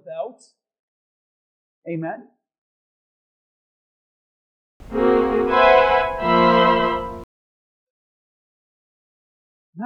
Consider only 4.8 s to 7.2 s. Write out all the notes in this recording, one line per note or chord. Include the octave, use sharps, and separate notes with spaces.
A#3 C4 F#4 G#4
B4 C5 E5 F#5 G#5 B5
F3 A#3 C5 E5 B5 C6